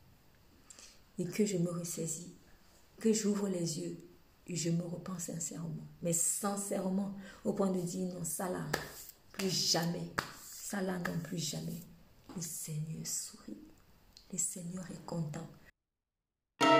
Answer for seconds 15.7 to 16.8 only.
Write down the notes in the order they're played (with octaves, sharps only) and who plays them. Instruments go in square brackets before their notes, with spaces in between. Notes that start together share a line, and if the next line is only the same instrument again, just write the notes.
[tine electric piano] C#3 [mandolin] D#4 E5 [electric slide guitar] A#4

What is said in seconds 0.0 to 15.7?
et que je me ressaisis, que j'ouvre les yeux et je me repens sincèrement. Mais sincèrement, au point de dire non, ça là, plus jamais. Ça là, non, plus jamais. Le Seigneur sourit. Le Seigneur est content.